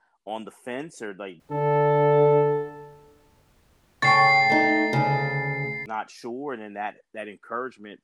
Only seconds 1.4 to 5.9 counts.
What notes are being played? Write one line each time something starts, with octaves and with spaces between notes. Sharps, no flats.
D3 A4
A2 C#3 G5 A5 C#6 A6 C7
A3 D#4
D2 C#3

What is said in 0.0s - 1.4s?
on the fence or like